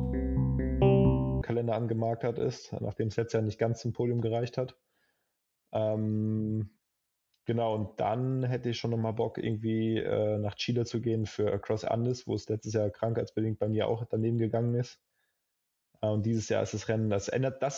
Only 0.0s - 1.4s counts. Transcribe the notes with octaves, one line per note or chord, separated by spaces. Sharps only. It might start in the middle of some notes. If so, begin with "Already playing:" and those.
Already playing: C2 B3
C3
C2
C3
C2 G3
C2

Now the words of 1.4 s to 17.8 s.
Kalender angemarkert ist, nachdem es letztes Jahr nicht ganz zum Podium gereicht hat. Ähm, genau, und dann hätte ich schon nochmal Bock, irgendwie äh, nach Chile zu gehen für Across Andes, wo es letztes Jahr krankheitsbedingt bei mir auch daneben gegangen ist. Äh, und dieses Jahr ist das Rennen, das ändert, das